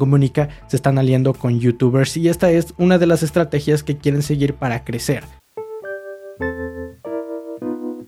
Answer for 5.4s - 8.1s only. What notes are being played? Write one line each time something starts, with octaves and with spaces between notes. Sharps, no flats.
A4
G4 D5 G6
E2 C4 A4 C5 A6
E4 A#4 D5
B3 D#4 F4 B4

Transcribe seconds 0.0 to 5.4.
Comunica se están aliando con youtubers y esta es una de las estrategias que quieren seguir para crecer.